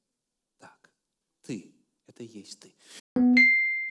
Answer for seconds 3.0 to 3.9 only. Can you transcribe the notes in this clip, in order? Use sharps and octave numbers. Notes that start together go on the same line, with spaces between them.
B3
C7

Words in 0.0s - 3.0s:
Так, ты– это есть ты.